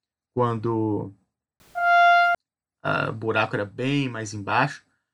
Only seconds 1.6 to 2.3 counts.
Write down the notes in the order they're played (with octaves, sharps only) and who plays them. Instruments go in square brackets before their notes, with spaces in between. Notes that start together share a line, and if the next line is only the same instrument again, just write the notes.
[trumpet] F5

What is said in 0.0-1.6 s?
quando